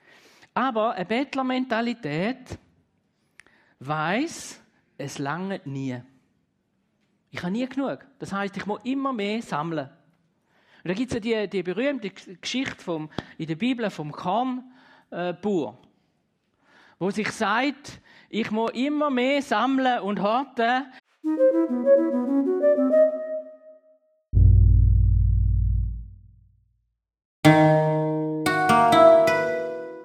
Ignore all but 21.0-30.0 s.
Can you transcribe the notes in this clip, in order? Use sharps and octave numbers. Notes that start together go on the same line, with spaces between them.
D#4
C5
E4
B3
C#5
E4
B3
C#4
F#4
D5
C4
D#5
A1 F#2 A#2
D#3
F#4
A#3
E4
B4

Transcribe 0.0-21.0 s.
Aber eine Bettlermentalität weiß, es lange nie. Ich habe nie genug. Das heißt, ich muss immer mehr sammeln. Und da gibt es ja die, die berühmte Geschichte vom, in der Bibel vom Kornbauer, wo sich sagt, ich muss immer mehr sammeln und horten.